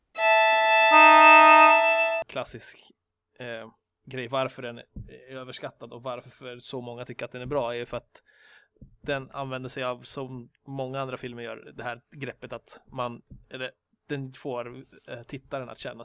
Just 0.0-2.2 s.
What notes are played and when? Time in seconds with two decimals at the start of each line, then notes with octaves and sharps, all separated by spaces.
0.18 E5 A5
0.92 D#4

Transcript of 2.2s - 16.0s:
klassisk eh, grej. Varför den är överskattad och varför så många tycker att den är bra är ju för att den använder sig av, som många andra filmer gör, det här greppet att man, eller den får eh, tittaren att känna